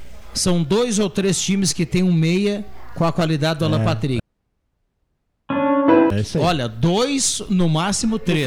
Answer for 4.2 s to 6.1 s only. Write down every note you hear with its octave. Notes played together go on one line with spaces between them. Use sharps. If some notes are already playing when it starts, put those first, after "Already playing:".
C#4 D4
C4 D4 E4 B4